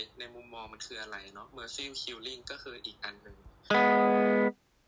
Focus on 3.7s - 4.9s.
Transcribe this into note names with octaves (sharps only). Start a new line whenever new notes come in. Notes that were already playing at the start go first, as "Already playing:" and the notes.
G#3 B3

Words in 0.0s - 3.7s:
ในมุมมองมันคืออะไรเนาะ mercy killing ก็คืออีกอันหนึ่ง